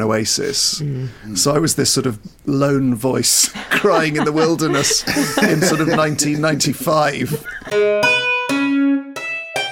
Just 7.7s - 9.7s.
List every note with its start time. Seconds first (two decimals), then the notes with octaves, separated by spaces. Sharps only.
7.71 G#3
8.03 B4
8.49 C#4
9.16 E5
9.56 G5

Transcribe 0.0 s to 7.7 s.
Oasis. Mm. So I was this sort of lone voice crying in the wilderness in sort of 1995,